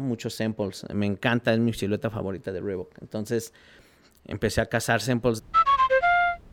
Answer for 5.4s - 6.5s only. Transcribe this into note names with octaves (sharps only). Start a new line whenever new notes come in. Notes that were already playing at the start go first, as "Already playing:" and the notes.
E6
C#6
C6
C5
F5